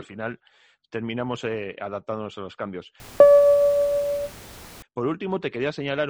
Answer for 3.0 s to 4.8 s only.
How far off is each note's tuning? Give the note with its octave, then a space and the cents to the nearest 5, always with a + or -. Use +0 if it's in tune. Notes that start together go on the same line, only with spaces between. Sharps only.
D5 -40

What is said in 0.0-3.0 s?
al final terminamos eh, adaptándonos a los cambios.